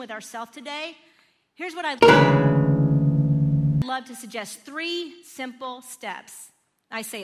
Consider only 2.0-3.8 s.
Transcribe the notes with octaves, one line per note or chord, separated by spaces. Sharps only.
A#4
D2 C#3 E3 G#3 B4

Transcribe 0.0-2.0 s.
with ourselves today, here's what I'd